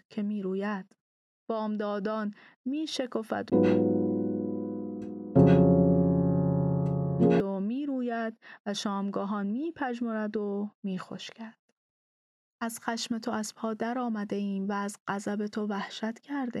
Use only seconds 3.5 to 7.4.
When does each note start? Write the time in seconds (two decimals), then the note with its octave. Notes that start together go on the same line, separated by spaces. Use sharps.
3.52 G#2 F#3 B3 F4 B4
5.35 F2 C#3 F#3
7.20 F3 A#3 C#4 G#4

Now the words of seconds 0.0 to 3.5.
که می روید. بامدادان می شکفد